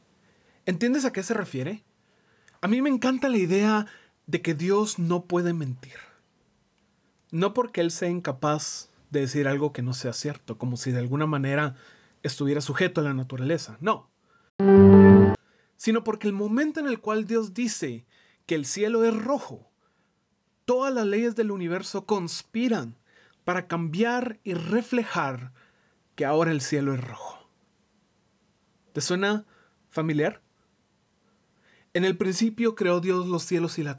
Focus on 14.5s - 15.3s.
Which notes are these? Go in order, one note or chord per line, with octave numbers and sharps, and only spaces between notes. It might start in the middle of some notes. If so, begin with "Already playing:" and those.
G3
G4
G2
G3 A4
A2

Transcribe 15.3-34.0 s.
sino porque el momento en el cual Dios dice que el cielo es rojo, todas las leyes del universo conspiran para cambiar y reflejar que ahora el cielo es rojo. ¿Te suena familiar? En el principio creó Dios los cielos y la